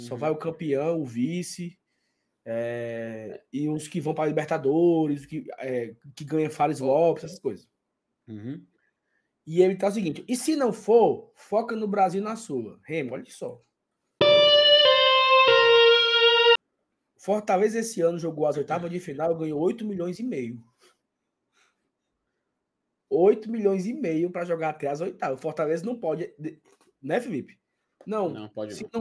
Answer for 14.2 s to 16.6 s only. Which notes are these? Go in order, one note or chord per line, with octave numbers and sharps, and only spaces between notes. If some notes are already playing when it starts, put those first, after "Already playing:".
D5
C5
A#4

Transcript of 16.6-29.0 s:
Fortaleza esse ano jogou as oitavas de final, ganhou 8 milhões e meio. 8 milhões e meio para jogar até as oitavas. Fortaleza não pode. Né, Felipe? Não. não pode se não.